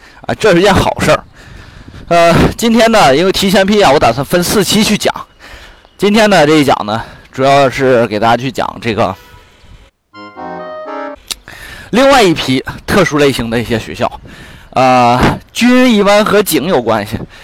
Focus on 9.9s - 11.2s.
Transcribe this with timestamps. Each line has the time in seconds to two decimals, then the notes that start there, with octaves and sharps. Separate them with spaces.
10.14 G#2 C6 F6
10.36 F2 C4 D#4 F#4
10.58 D#5
10.86 C#4 D#4 G#4 A4 C#5 D5